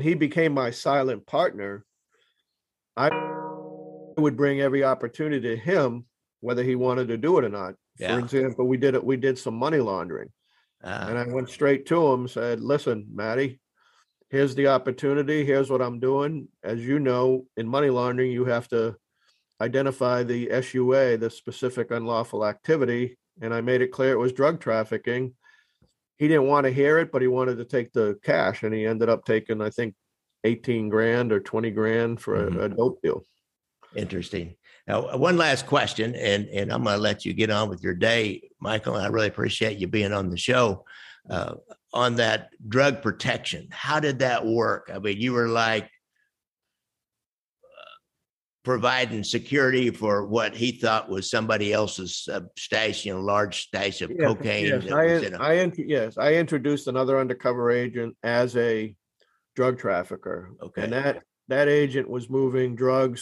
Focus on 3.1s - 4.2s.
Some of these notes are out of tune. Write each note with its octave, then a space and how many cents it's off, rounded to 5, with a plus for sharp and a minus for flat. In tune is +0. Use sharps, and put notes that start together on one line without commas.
D#3 -10 F#3 -5 A#4 +45